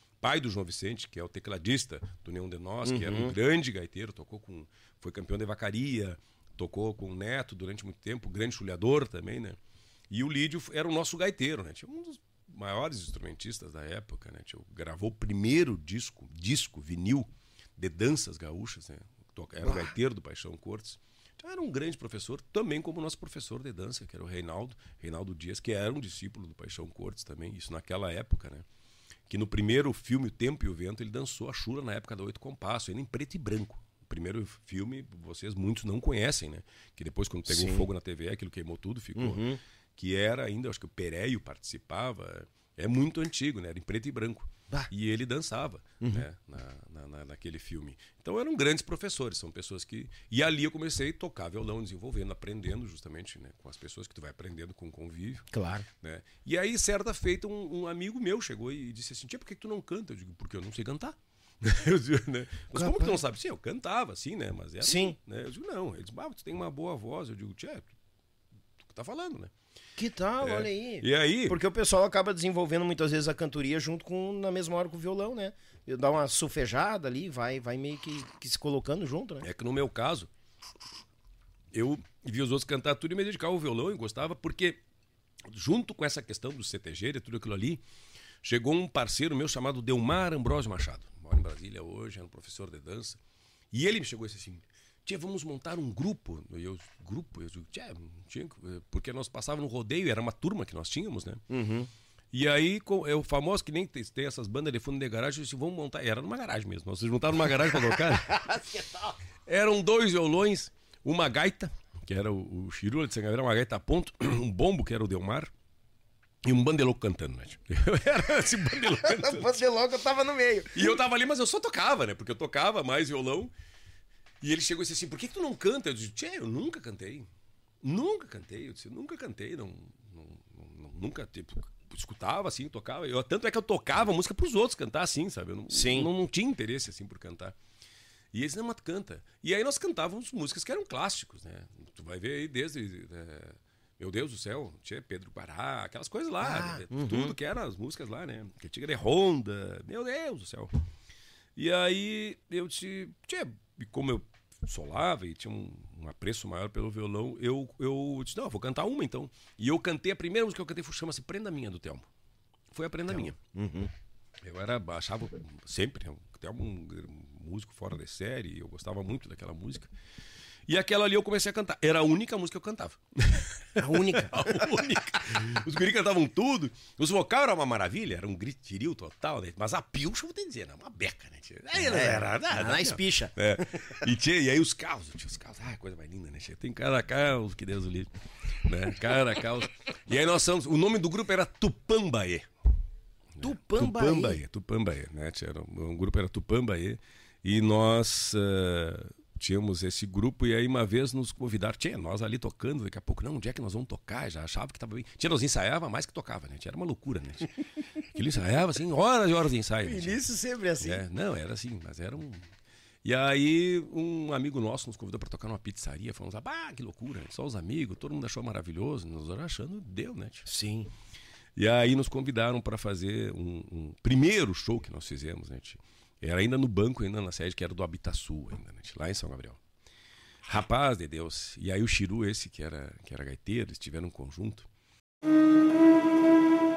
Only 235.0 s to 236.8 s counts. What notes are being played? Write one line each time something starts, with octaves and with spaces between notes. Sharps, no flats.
D#4
E4
E4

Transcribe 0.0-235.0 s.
pai do João Vicente, que é o tecladista do Neon de Nós, que era um grande gaiteiro, tocou com. foi campeão de vacaria, tocou com o Neto durante muito tempo, grande chulhador também, né? E o Lídio era o nosso gaiteiro, né? Tinha um dos maiores instrumentistas da época, né? Tinha, gravou o primeiro disco, disco, vinil, de danças gaúchas, né? Era o gaiteiro do Paixão Cortes. Então era um grande professor, também como o nosso professor de dança, que era o Reinaldo, Reinaldo Dias, que era um discípulo do Paixão Cortes também, isso naquela época, né? Que no primeiro filme O Tempo e o Vento, ele dançou a chula na época da Oito Compasso, ainda em preto e branco. O primeiro filme, vocês muitos não conhecem, né? Que depois, quando pegou fogo na TV, aquilo queimou tudo, ficou. Que era ainda, acho que o Pereio participava. É muito antigo, né? Era em preto e branco. Bah. E ele dançava né? na, na- na- naquele filme. Então eram grandes professores, são pessoas que. E ali eu comecei a tocar violão, desenvolvendo, aprendendo justamente né? com as pessoas que tu vai aprendendo com o convívio. Claro. Né? E aí, certa feita, um, um amigo meu chegou e disse assim: Tia, por que tu não canta? Eu digo, porque eu não sei cantar. eu digo, né? Mas como que não sabe? Sim, eu cantava, assim, né? Mas era, Sim. Né? Eu digo, não. Ele disse, ah, tu tem uma boa voz. Eu digo, tia, tu que tá falando, né? Que tal? É. Olha aí. E aí? Porque o pessoal acaba desenvolvendo muitas vezes a cantoria junto com, na mesma hora com o violão, né? Dá uma sufejada ali, vai, vai meio que, que se colocando junto, né? É que no meu caso, eu vi os outros cantar tudo e me dedicava ao violão e gostava, porque junto com essa questão do CTG e tudo aquilo ali, chegou um parceiro meu chamado Delmar Ambrosio Machado. Mora em Brasília hoje, é um professor de dança. E ele me chegou e disse assim: Tia, vamos montar um grupo. E eu, grupo? Eu digo, Tia, tinha, que- porque nós passávamos no rodeio, era uma turma que nós tínhamos, né? E aí, é o famoso que nem tem, essas bandas de fundo de garagem, eu disse, vamos montar. Era numa garagem mesmo. Nós se juntaram numa garagem pra tocar. Eram dois violões, uma gaita, que era o, o Chirula de Sangaveira, uma gaita a ponto, um bombo, que era o Delmar, e um bandelouco cantando, né? Eu era esse bandelouco cantando. Logo eu tava no meio. E eu tava ali, mas eu só tocava, né? Porque eu tocava mais violão. E ele chegou e disse assim: por que, que tu não canta? Eu disse: Tchê, eu nunca cantei. Nunca cantei. Eu disse: nunca cantei. Não, não, não- nunca, tipo, escutava assim, tocava. Eu, tanto é que eu tocava música pros outros cantar assim, sabe? Eu não, Sim. Não, não tinha interesse assim por cantar. E eles, não, mas tu canta. E aí nós cantávamos músicas que eram clássicos, né? Tu vai ver aí desde. é, meu Deus do céu, tinha Pedro Pará, aquelas coisas lá, Ah, né? tudo que eram as músicas lá, né? Que tinha de Honda, meu Deus do céu. E aí eu disse, tia, e como eu solava e tinha um, um apreço maior pelo violão, eu, eu disse, não, eu vou cantar uma então. E eu cantei, a primeira música que eu cantei foi- chama-se Prenda Minha, do Telmo. Foi a Prenda Minha. Eu era, achava sempre, né, o Telmo um, um músico fora de série, eu gostava muito daquela música. E aquela ali eu comecei a cantar. Era a única música que eu cantava. A única. A única. Os guris cantavam tudo. Os vocal era uma maravilha, era um gritiril total, né? Mas a pilcha, vou te dizer, era uma beca, né? tia? Aí não É, era nada. na espicha. É. E, e aí os carros, os carros, ah, coisa mais linda, né? tia? Tem cada caos, que Deus o livre. Né? Cada caos. E aí nós somos, o nome do grupo era Tupambaê. Tupambaê. Tupambaê, Tupambaê, né? Tinha, era um, um grupo era Tupambaê e nós eh, tínhamos esse grupo e aí uma vez nos convidaram, tinha nós ali tocando, daqui a pouco, não, onde é que nós vamos tocar? Já achava que estava bem. Tinha, nós ensaiava mais que tocava, né? Era uma loucura, né? Aquilo ensaiava assim, horas e horas de ensaio. né? Início sempre assim. É, não, era assim, mas era um. E aí, um amigo nosso nos convidou para tocar numa pizzaria. Falamos, ah, que loucura, só os amigos, todo mundo achou maravilhoso. Nós achando, deu, né? Sim. E aí nos convidaram para fazer um, um primeiro show que nós fizemos, né? Era ainda no banco, ainda na sede, que era do Habitasul, ainda, né? lá em São Gabriel. Rapaz de Deus. E aí o Chiru, esse que era, que era gaiteiro, eles tiveram um conjunto.